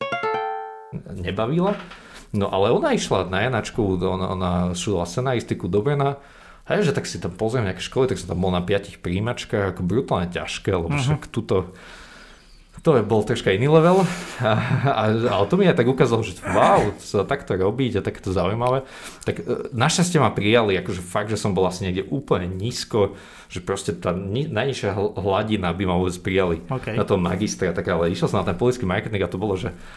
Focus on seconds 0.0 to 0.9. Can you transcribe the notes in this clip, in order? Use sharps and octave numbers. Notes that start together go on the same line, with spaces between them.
C#5
F5
A4
G5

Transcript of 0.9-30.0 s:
nebavila. No ale ona išla na Janačku, ona, ona študovala scenaristiku do Brna a že tak si tam pozriem nejaké školy, tak som tam bol na piatich príjimačkách, ako brutálne ťažké, lebo uh-huh. však tuto to je bol troška iný level, a, a, ale to mi aj tak ukázalo, že wow, sa takto robiť a takto zaujímavé. Tak e, našťastie ma prijali, akože fakt, že som bol asi niekde úplne nízko, že proste tá ni, najnižšia hladina by ma vôbec prijali okay. na tom magistra, tak ale išiel som na ten politický marketing a to bolo, že